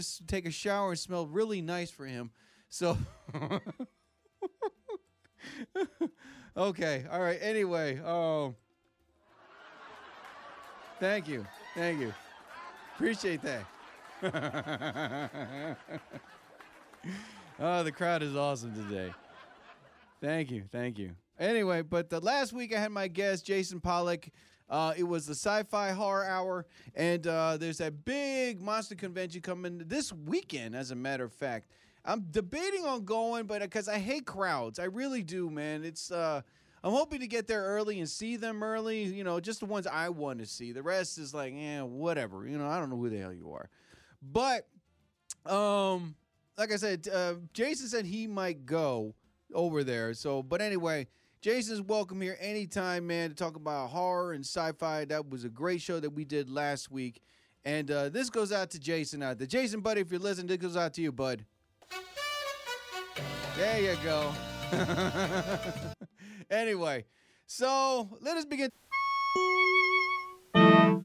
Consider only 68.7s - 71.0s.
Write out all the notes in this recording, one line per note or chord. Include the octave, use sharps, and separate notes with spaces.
C#6
F#4
D#3 F3 G3 A3 E4 D#5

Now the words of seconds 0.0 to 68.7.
to take a shower and smell really nice for him. So, okay, all right. Anyway, um, thank you. Thank you. Appreciate that. Oh, the crowd is awesome today. Thank you, thank you. Anyway, but the last week I had my guest Jason Pollock. Uh, it was the Sci-Fi Horror Hour, and uh, there's that big monster convention coming this weekend. As a matter of fact, I'm debating on going, but because I hate crowds, I really do, man. It's uh, I'm hoping to get there early and see them early. You know, just the ones I want to see. The rest is like, eh, whatever. You know, I don't know who the hell you are, but um, like I said, uh, Jason said he might go over there. So, but anyway, Jason's welcome here anytime, man, to talk about horror and sci-fi. That was a great show that we did last week, and uh, this goes out to Jason out there. Jason, buddy, if you're listening, this goes out to you, bud. There you go. anyway, so let us begin